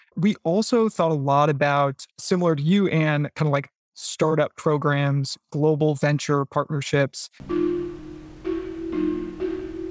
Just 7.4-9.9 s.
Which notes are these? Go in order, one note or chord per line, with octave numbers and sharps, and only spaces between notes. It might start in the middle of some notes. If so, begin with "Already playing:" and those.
Already playing: D3 G3 C4
D#4 F4
E4 F#4
F#3 A#3 D4 D#4 F4
E4 F#4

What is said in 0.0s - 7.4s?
We also thought a lot about, similar to you, and kind of like startup programs, global venture partnerships.